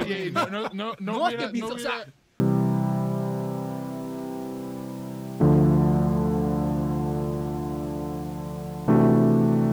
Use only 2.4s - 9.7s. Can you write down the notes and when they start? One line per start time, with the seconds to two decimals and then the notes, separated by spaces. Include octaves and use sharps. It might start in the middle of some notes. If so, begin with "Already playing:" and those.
Already playing: C3 E3 G3
5.40 D2 D3 F3 A3
8.88 C3 E3 A3 D4 F#4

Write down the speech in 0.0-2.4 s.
Oye, no, no, no, no, No, es hubiera, vi- no o sea, hubiera-